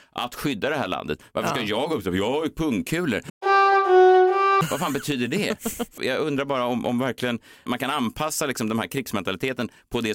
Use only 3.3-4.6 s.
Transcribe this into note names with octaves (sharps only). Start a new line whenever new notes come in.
G4
F#4
G4